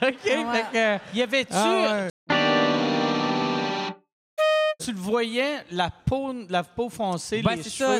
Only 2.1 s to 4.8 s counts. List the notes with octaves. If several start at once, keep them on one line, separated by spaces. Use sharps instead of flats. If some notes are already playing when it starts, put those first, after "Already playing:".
D#3 F#3 G3 A#3 B3 D4 G4 D5
D#5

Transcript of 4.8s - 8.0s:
tu le voyais, la peau, la peau foncée, Ben, les c'est cheveux, ça.